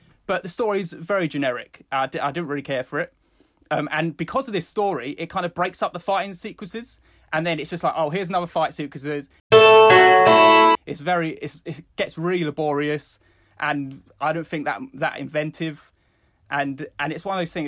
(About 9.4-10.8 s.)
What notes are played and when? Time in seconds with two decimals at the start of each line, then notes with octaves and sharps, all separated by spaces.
9.52 A3 A4
9.90 F#3 F#4
10.26 A3 E4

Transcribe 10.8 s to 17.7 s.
It's, very, it's, it gets really laborious, and I don't think that that inventive, and and it's one of those things.